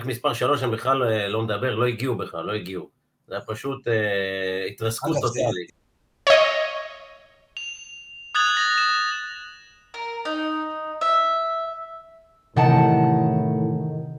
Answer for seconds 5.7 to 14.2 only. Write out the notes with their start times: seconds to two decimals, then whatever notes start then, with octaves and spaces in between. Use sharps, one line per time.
6.27 C#5 D#5
7.57 F7
8.35 D#6 F#6 G#6 A6 F7 F#7
8.57 A#6
8.78 E7
9.94 A#4
10.25 D#4
11.01 E5
12.56 A2 C3 D#3 E3 F#5 A5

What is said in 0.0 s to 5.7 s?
מספר 3 הם בכלל לא מדבר, לא הגיעו בכלל, לא הגיעו. זה היה פשוט אה, התרסקות טוטאלית.